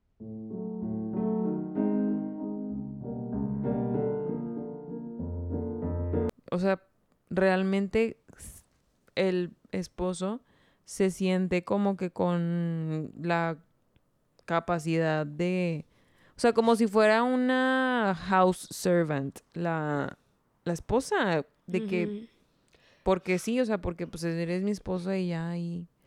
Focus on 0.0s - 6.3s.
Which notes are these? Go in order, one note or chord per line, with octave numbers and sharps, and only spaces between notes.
A2
F#3 A3
A2
F#3 A3
D#3
G#3 C4 D#4
D#3
G#3 C4 D#4
C#2
B2 G3 A#3
C#2
B2 G3 A#3
D3
F3 A#3
D3
F3 A#3
F2
D3 F3 A#3
F2
D3 F3 A#3